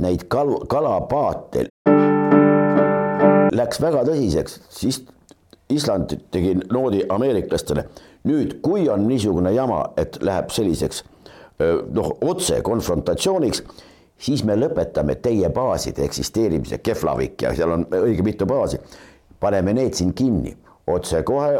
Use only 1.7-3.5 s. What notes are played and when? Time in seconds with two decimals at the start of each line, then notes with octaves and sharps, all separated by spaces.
1.86 D3 G3 D4 A4
2.31 D3 G3 D4 A4
2.75 D3 G3 D4 A4
3.19 D3 G3 D4 A4